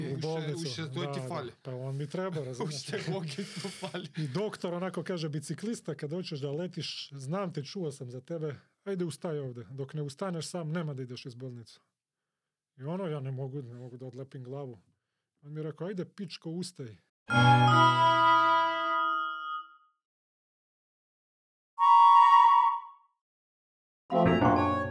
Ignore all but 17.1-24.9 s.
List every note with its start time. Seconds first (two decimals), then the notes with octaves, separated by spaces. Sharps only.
17.30 B2 D4 G#5 F6
17.68 E4 D#6 F6
21.80 A#5 B5 C#6
24.10 F3 A3 C4 F#4 F5 B5
24.26 A#2 A3 D4 E4 A4 A#5
24.41 F#2 A#2 A#3 D4 C5 G5 C#6
24.56 C#5 A5